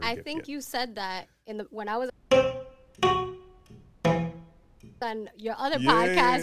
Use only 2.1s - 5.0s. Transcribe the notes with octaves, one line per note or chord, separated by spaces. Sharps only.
C4
F#4
E3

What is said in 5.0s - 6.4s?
on your other Yeah, podcast.